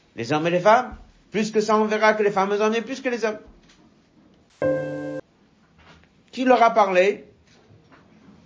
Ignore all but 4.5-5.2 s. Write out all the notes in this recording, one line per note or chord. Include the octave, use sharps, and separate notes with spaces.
D3 C5